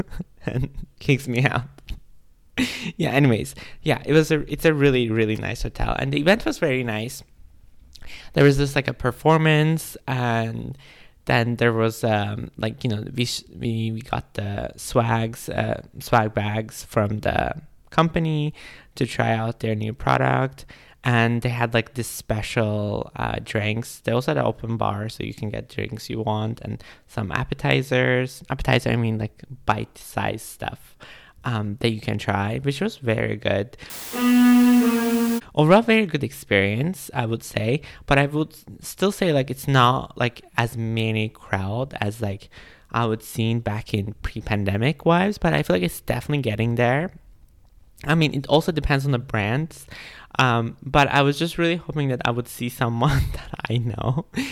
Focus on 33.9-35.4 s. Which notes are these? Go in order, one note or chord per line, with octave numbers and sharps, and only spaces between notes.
B3
A#3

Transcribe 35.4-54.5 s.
Overall, very good experience, I would say. But I would still say like it's not like as many crowd as like I would seen back in pre-pandemic vibes. But I feel like it's definitely getting there. I mean, it also depends on the brands. Um, but I was just really hoping that I would see someone that I know.